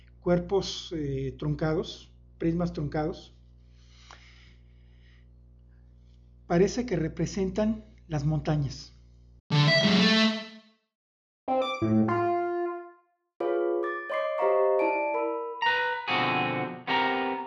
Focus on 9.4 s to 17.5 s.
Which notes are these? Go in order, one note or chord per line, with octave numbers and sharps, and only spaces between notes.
D3
E5
F#2 G#3
A3
C4
D6
A2
F4
F4 G#4 B4 C#5 F5
D6 A6
C#5 D#5 C6 D6 C7
G4 C5 D#5 F5 A#5 C#6
E4 D5 A5 D7
A#4 B5
B4 A#5
B2 D3 F3 C4 F#4 G#4
B3 C4 G4 A#4 A5 A#5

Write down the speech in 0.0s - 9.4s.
cuerpos eh, truncados, prismas truncados. Parece que representan las montañas.